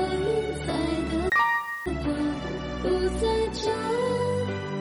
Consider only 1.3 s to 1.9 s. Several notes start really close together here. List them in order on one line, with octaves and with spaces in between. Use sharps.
A#6 D6 A#5